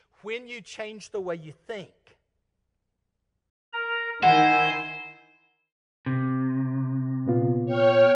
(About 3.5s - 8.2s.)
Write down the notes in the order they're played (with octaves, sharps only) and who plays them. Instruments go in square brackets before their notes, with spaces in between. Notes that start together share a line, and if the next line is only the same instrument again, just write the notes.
[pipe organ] A#4 A#5
[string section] D#3 [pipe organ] E4 G#5 [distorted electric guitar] C5 [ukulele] F#5
[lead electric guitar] C3
[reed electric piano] A#2 B3 F4
[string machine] C#5 G5 F6